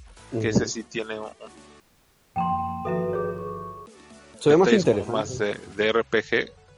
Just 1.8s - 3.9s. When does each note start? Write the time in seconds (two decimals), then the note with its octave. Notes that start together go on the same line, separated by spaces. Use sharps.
2.36 F#2 F3 A#3 G5 A#5 C6
2.85 G1 D#3 F3 F#4 A4 B4 E5 A#5
3.13 G#4 C#5
3.38 C#6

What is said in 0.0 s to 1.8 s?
que ese sí tiene un,